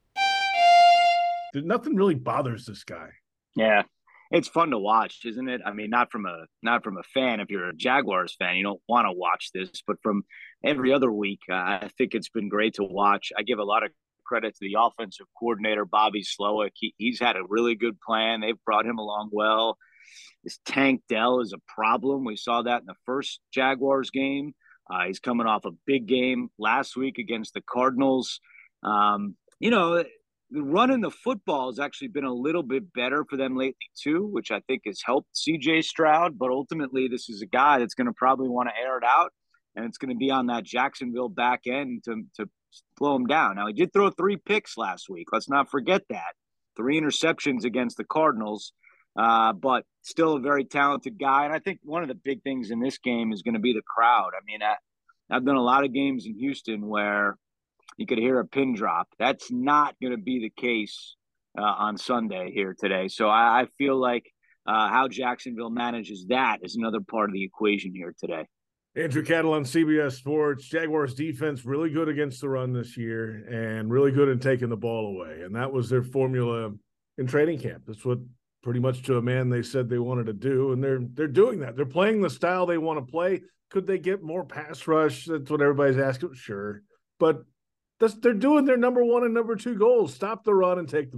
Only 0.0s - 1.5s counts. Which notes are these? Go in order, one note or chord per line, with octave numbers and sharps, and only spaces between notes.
G5
F5